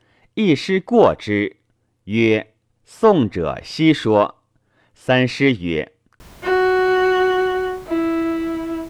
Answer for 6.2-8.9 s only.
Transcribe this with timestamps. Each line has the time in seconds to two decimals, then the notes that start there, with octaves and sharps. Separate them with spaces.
6.43 F#4
7.88 E4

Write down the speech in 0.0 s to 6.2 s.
一师过之，曰：“宋者悉说。”三师曰